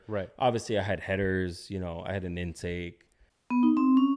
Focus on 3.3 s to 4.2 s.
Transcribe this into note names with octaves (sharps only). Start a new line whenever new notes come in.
B3
D#4
C4
C#4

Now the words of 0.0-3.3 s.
Right. Obviously, I had headers. You know, I had an intake.